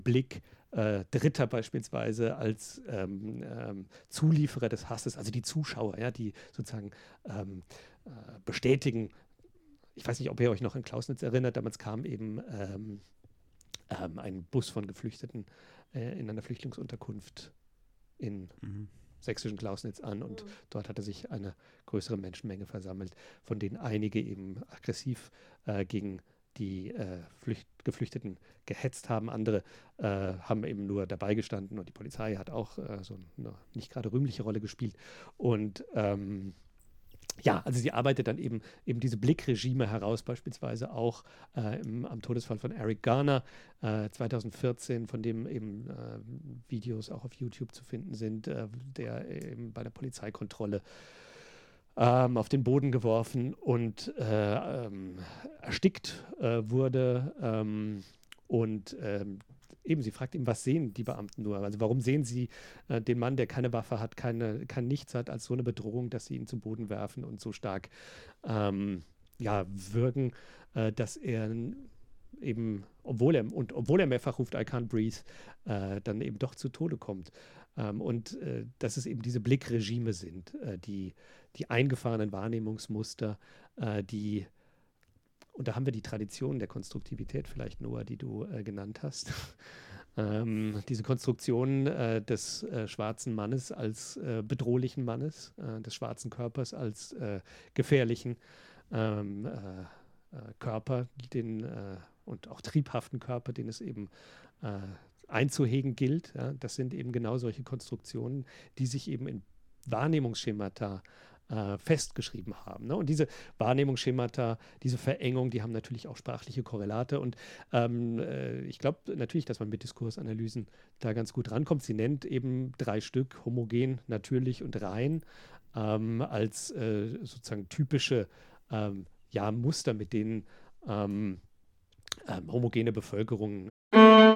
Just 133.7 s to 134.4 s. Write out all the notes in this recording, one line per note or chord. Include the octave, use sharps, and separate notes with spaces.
A3